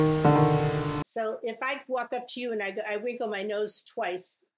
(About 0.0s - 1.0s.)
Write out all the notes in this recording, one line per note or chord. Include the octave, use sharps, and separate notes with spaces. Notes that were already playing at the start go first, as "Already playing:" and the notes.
Already playing: D#3
D3
D#3